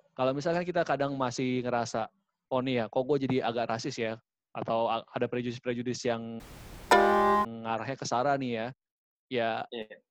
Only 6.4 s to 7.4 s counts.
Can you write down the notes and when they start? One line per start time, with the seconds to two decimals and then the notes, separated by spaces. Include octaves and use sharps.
6.91 G#3 F4 G4 D5 B5